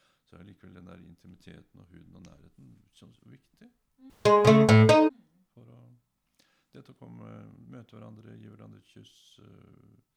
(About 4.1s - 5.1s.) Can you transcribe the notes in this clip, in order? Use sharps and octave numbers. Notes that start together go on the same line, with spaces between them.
G#3
C#3 A3
A2
D#4